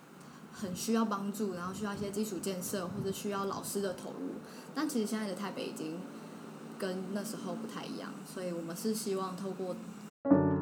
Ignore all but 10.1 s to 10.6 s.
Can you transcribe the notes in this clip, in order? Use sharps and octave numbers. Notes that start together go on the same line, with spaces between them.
C#4
F#2 D3 D4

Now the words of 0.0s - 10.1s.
很需要帮助，然后需要一些基础建设或者需要老师的投入。但其实现在的台北已经跟那时候不太一样，所以我们是希望透过